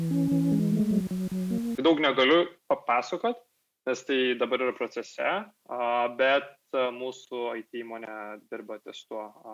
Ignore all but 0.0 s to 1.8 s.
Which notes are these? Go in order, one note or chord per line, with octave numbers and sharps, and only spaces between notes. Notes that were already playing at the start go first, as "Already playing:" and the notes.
Already playing: E3
C#4
E3
G#3
A3
F#3
F#3
F#3
A#3